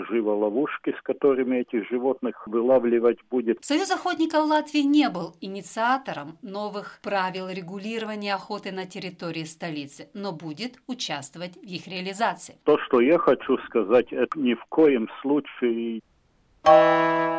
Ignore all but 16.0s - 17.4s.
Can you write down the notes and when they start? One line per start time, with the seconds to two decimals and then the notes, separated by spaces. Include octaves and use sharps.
16.66 E3 D#5 G5 C#6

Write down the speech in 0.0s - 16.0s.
живоловушки, с которыми этих животных вылавливать будет. Союз охотников Латвии не был инициатором новых правил регулирования охоты на территории столицы, но будет участвовать в их реализации. То, что я хочу сказать, это ни в коем случае